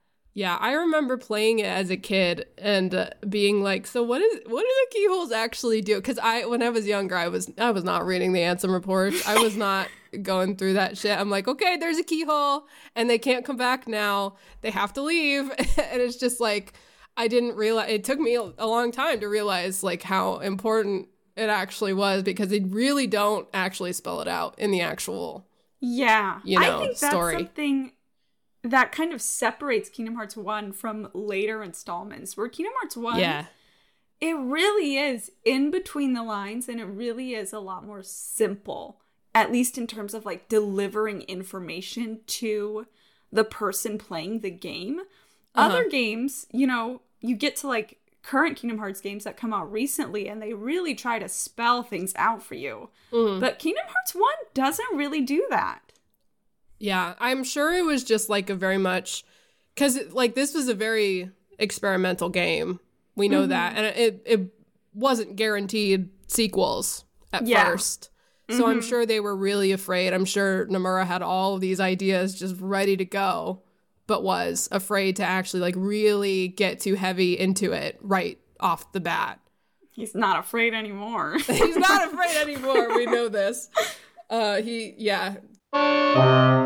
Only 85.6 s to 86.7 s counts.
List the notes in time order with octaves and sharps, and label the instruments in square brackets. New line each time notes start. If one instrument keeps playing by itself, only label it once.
[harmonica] D4 C#5
[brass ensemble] C3 [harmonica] D#5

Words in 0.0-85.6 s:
Yeah, I remember playing it as a kid and uh, being like, "So what is what do the keyholes actually do?" Because I, when I was younger, I was I was not reading the Ansem reports. I was not going through that shit. I'm like, okay, there's a keyhole, and they can't come back now. They have to leave, and it's just like I didn't realize. It took me a, long time to realize like how important it actually was because they really don't actually spell it out in the actual. Yeah. You know, I think that's story. something that kind of separates Kingdom Hearts 1 from later installments. Where Kingdom Hearts 1 Yeah. it really is in between the lines and it really is a lot more simple at least in terms of like delivering information to the person playing the game uh-huh. other games you know you get to like current kingdom hearts games that come out recently and they really try to spell things out for you mm-hmm. but kingdom hearts 1 doesn't really do that Yeah, I'm sure it was just like a very much because like this was a very experimental game. We know mm-hmm. that, and it it wasn't guaranteed sequels at Yeah. first. So I'm mm-hmm. sure they were really afraid. I'm sure Nomura had all of these ideas just ready to go, but was afraid to actually like really get too heavy into it right off the bat. He's not afraid anymore. He's not afraid anymore. We know this. Uh, he, yeah,